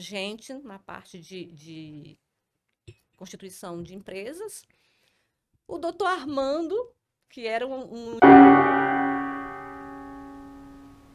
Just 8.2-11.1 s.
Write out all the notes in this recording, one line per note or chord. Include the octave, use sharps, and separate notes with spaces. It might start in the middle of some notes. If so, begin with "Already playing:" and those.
C#3 G4 F#5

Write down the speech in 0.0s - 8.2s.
gente na parte de, de constituição de empresas, o doutor Armando, que era um, um